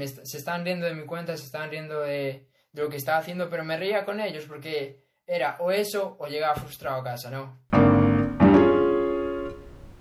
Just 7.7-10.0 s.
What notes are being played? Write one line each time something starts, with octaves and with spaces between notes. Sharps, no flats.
G#1 D3 A#3
E2 G2 G3
C#4 F4 G#4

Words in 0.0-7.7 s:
se están riendo de mi cuenta, se están riendo de, de lo que estaba haciendo, pero me reía con ellos porque era o eso o llegaba frustrado a casa, ¿no?